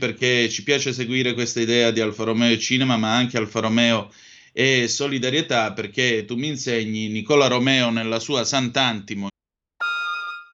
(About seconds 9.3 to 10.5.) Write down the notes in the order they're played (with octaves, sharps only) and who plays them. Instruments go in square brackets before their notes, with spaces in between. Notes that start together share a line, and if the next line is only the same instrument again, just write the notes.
[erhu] D#6 [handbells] F6